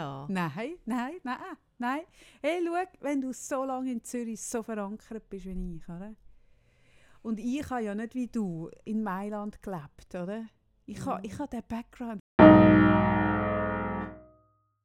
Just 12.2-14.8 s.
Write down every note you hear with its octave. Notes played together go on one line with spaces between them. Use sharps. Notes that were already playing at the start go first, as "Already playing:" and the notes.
B1 G#2 D#4